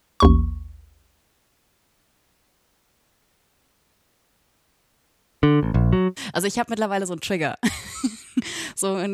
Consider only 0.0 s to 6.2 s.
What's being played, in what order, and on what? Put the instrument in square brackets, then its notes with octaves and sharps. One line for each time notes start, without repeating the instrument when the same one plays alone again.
[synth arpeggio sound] A1 D#2 C#6
[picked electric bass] D3
A1
A#1
F#3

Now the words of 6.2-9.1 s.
also ich habe mittlerweile so einen Trigger. so,